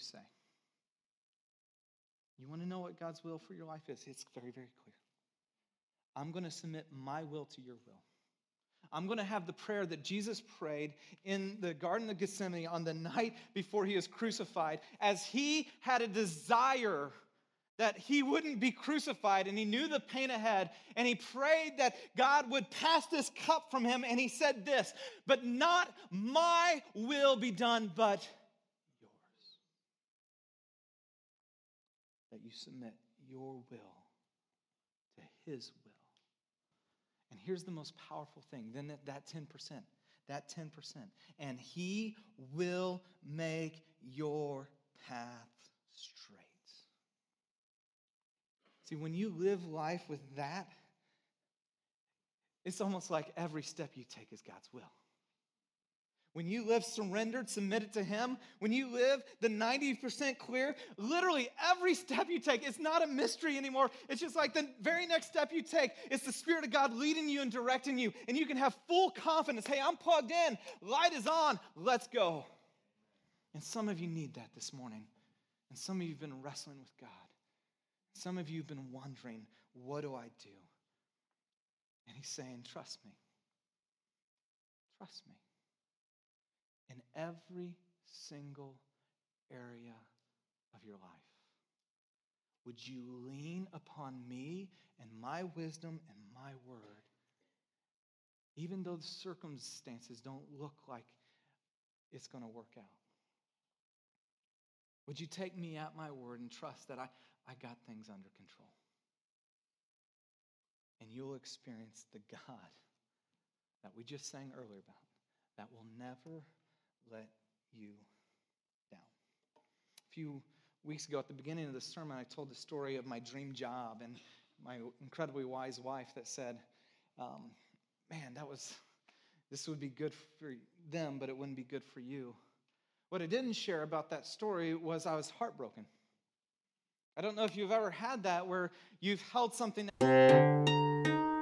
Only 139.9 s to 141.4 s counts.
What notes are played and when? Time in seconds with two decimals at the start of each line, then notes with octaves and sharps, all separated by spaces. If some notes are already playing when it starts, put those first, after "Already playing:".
140.01 C3
140.29 D3
140.67 A#5
141.05 D#4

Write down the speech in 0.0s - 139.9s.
say. You want to know what God's will for your life is? It's very, very clear. I'm going to submit my will to your will. I'm going to have the prayer that Jesus prayed in the Garden of Gethsemane on the night before he was crucified, as he had a desire that he wouldn't be crucified and he knew the pain ahead and he prayed that God would pass this cup from him and he said this, but not my will be done, but yours. That you submit your will to his will. And here's the most powerful thing then that, that 10%, that 10%. And he will make your path straight. See, when you live life with that, it's almost like every step you take is God's will. When you live surrendered, submitted to Him, when you live the 90% clear, literally every step you take, it's not a mystery anymore. It's just like the very next step you take, it's the Spirit of God leading you and directing you. And you can have full confidence hey, I'm plugged in, light is on, let's go. And some of you need that this morning. And some of you have been wrestling with God. Some of you have been wondering, what do I do? And He's saying, trust me. Trust me in every single area of your life? Would you lean upon me and my wisdom and my word, even though the circumstances don't look like it's going to work out? Would you take me at my word and trust that I, I got things under control? And you'll experience the God that we just sang earlier about that will never let you down. A few weeks ago, at the beginning of the sermon, I told the story of my dream job and my incredibly wise wife that said, um, Man, that was, this would be good for them, but it wouldn't be good for you. What I didn't share about that story was I was heartbroken. I don't know if you've ever had that where you've held something